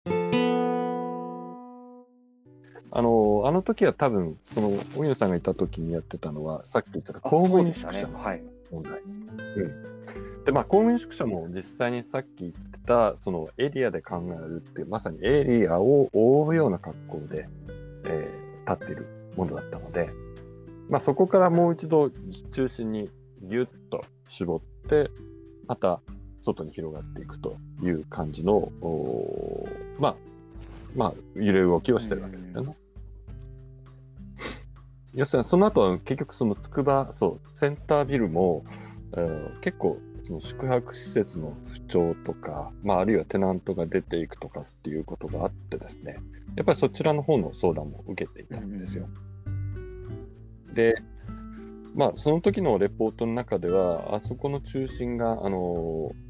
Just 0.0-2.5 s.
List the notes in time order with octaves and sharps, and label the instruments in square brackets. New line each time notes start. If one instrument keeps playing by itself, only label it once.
[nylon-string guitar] F3 A4
[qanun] B3